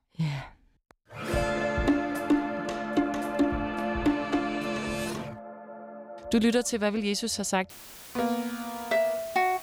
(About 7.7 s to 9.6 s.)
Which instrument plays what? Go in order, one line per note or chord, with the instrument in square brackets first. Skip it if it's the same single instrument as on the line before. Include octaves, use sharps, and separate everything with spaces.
[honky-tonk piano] A#3 B3
[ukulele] E5
[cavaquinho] F#4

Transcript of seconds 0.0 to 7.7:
Ja. Du lytter til, hvad vil Jesus have sagt?